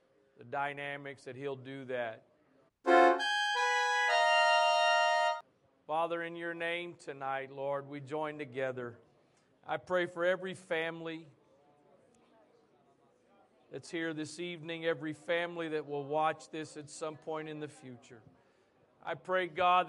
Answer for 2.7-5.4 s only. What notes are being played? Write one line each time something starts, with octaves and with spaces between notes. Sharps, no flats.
C#4 F4 F#4 A4 C5
G#5 G6
B4 G#5 B5
D#5 F5 A#5 F6